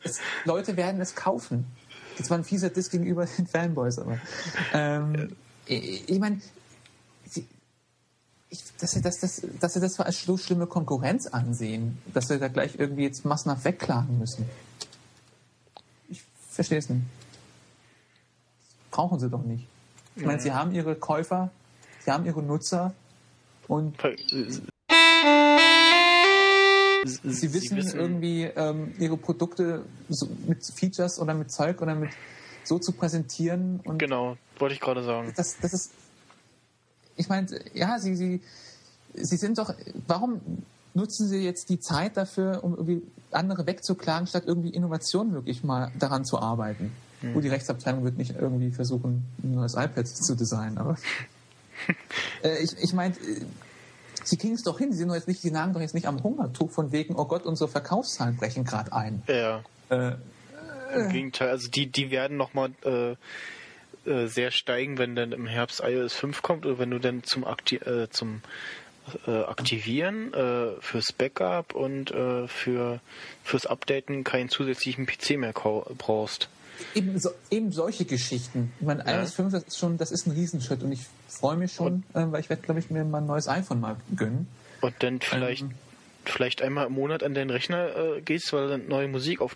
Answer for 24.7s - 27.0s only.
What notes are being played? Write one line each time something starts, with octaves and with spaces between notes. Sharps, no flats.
E4
D4
E4
F4
G4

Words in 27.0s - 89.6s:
sie wissen, wissen, irgendwie ähm, ihre Produkte so mit Features oder mit Zeug oder mit so zu präsentieren. Und genau, wollte ich gerade sagen. Das, das ist, ich meine, ja, sie, sie, sie sind doch, warum nutzen Sie jetzt die Zeit dafür, um irgendwie andere wegzuklagen, statt irgendwie Innovation wirklich mal daran zu arbeiten? Mhm. Gut, die Rechtsabteilung wird nicht irgendwie versuchen, ein neues iPad zu designen, aber äh, ich, ich meine, äh, Sie kriegen es doch hin, Sie sind doch jetzt nicht, Sie nagen doch jetzt nicht am Hungertuch von wegen, oh Gott, unsere Verkaufszahlen brechen gerade ein. Ja. Äh, Im Gegenteil, also die, die werden nochmal äh, äh, sehr steigen, wenn dann im Herbst iOS 5 kommt oder wenn du dann zum, Akti äh, zum äh, aktivieren äh, fürs Backup und äh, für fürs Updaten keinen zusätzlichen PC mehr brauchst. Eben, so, eben solche Geschichten. Ich meine, ja. 5, das ist schon, das ist ein Riesenschritt und ich freue mich schon, äh, weil ich werde, glaube ich, mir mal ein neues iPhone mal gönnen. Und dann vielleicht ähm, vielleicht einmal im Monat an deinen Rechner äh, gehst, weil du dann neue Musik auf